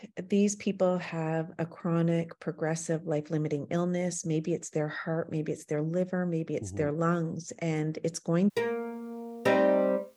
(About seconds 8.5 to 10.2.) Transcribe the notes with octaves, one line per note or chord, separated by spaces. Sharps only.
A#3
G3 C4 D#4